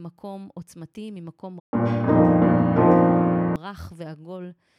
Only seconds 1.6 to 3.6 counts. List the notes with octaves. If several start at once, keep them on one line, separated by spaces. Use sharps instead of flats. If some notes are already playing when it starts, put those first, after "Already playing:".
G2 A#2
F2
G2 F3 C4 D#4 A#4
G2 A#2
F3 C4 D#4 A#4